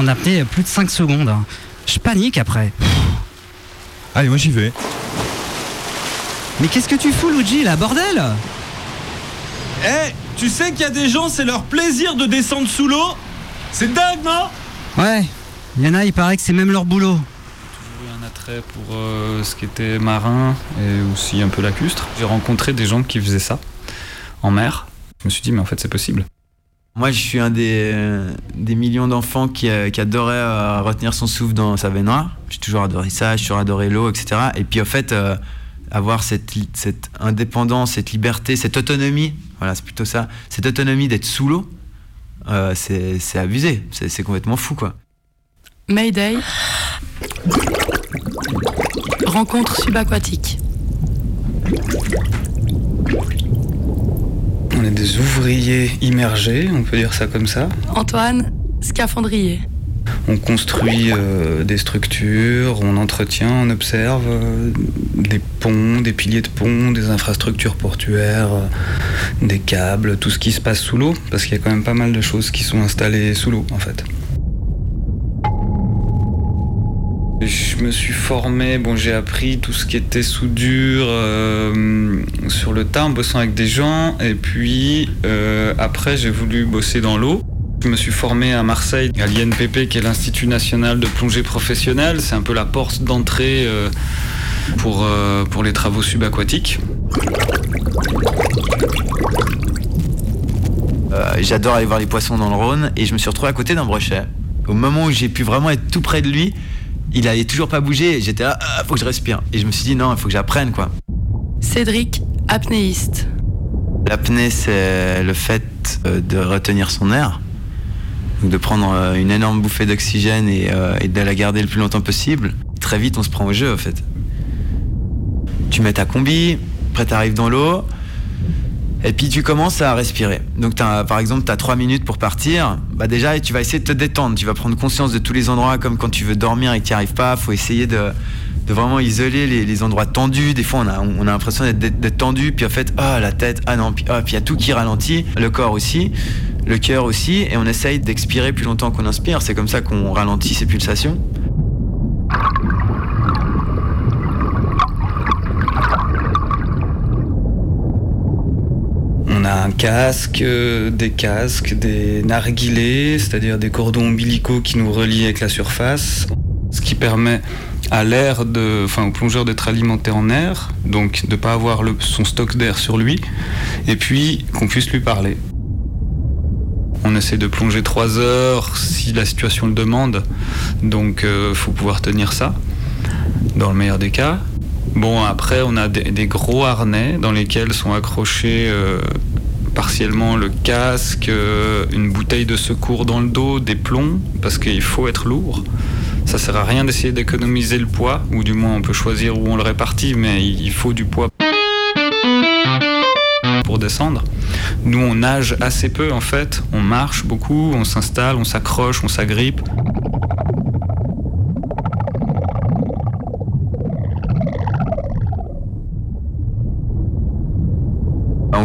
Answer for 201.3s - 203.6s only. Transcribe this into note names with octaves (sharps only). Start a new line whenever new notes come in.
D#4
G#4
D4
A4
B3
E4
C3
D4
C5
D5
B2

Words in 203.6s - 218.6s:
pour descendre. Nous, on nage assez peu en fait, on marche beaucoup, on s'installe, on s'accroche, on s'agrippe. On